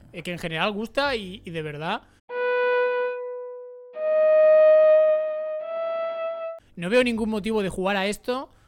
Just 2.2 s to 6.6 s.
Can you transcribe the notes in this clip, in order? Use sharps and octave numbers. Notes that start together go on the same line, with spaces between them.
B4
D#5
E5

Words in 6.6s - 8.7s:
no veo ningún motivo de jugar a esto